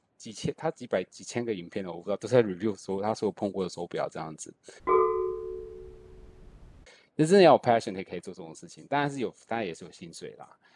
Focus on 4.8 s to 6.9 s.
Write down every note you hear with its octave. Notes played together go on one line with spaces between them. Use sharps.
F#4 G#4 A4